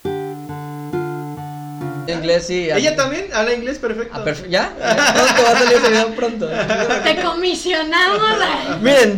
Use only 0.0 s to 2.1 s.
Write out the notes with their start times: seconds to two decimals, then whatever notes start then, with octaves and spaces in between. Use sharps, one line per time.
0.05 D3 G4
0.49 D3
0.93 D3 F4
1.37 D3
1.81 C#3 F4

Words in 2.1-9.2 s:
En inglés sí. Ella también habla inglés perfecto. Ah, perfe- ¿Ya? ¿Ya? Pronto va a salir ese video pronto. Te comisionamos. a- Miren,